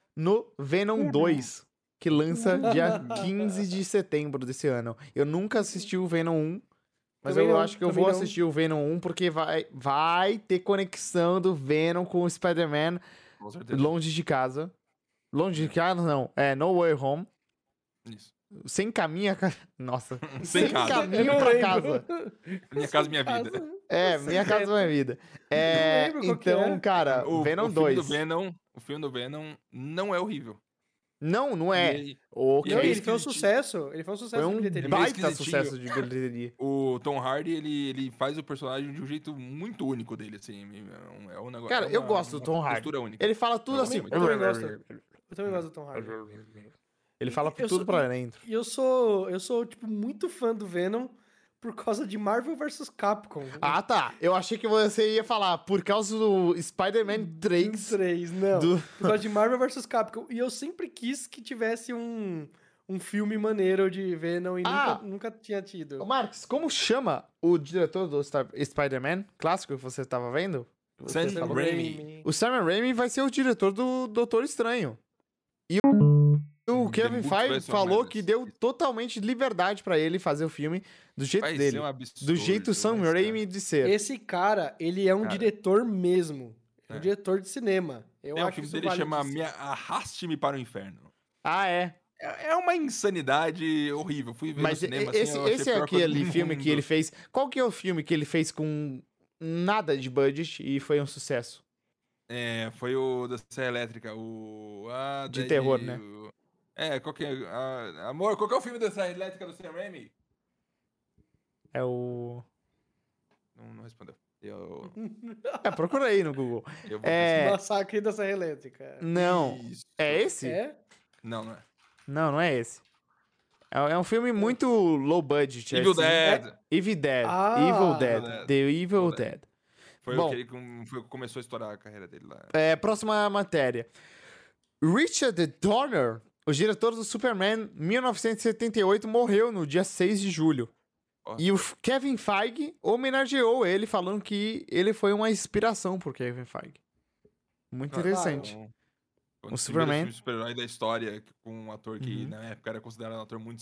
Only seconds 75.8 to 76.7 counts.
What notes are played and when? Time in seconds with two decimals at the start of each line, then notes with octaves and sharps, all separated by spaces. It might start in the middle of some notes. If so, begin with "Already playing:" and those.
75.84 C#4
75.92 G#3
76.01 D3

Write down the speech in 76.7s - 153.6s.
o Hum, Kevin Feige falou que deu totalmente liberdade pra ele fazer o filme do jeito Vai dele. ser um absurdo. do jeito Sam Raimi de ser. Esse cara, ele é um Cara. diretor mesmo. É um É. diretor de cinema. Eu um acho filme isso dele chama validíssimo. Me Arraste-me para o Inferno. Ah, é. É é uma insanidade horrível. Fui ver Mas no cinema, e- assim, esse, esse é aquele filme que ele fez. Qual que é o filme que ele fez com nada de budget e foi um sucesso? É, foi o da Serra Elétrica, o... ah, De terror, né? É, qual que é... ah, amor, qual que é o filme Serra Elétrica do Sam Raimi? É o. Não, não respondeu. Eu, É, procura aí no Google. eu vou É. Massacre da Serra Elétrica. Não. Isso. É esse? É? Não, não é. Não, não é esse. É, é um filme muito low budget. Evil assim. Dead. Evil Dead. Ah. Evil Dead. Evil Dead. The Evil Evil Dead. Dead. Foi Bom. o que foi começou a estourar a carreira dele lá. É, próxima matéria. Richard Donner, o diretor do Superman 1978, morreu no dia 6 de julho. Ó. E o Kevin Feige homenageou ele, falando que ele foi uma inspiração por Kevin Feige. Muito Ah, interessante. Um, O um dos Superman. super-herói da história, com um ator que Uhum. na época era considerado um ator muito